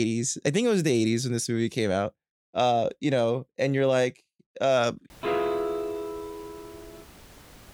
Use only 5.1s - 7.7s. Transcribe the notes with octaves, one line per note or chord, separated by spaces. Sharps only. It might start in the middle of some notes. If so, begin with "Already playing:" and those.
E4 F4 G#4 B4 F5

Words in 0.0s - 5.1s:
80s. I think it was the 80s when this movie came out. Uh, you know, and you're like, uh,